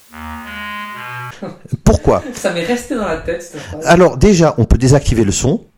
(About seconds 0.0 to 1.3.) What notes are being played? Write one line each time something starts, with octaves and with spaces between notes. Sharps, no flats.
D#2
G#3
B2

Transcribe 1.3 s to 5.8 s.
Pourquoi? Ça m'est resté dans la tête cette phrase. Alors déjà, on peut désactiver le son.